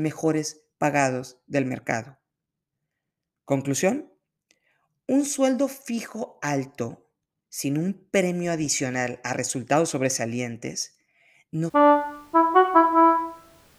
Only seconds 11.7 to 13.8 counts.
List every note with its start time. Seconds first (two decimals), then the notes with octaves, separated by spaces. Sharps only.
11.75 D4
12.35 E4
12.55 F#4
12.75 E4
12.94 E4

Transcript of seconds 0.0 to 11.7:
mejores pagados del mercado. Conclusión, un sueldo fijo alto sin un premio adicional a resultados sobresalientes no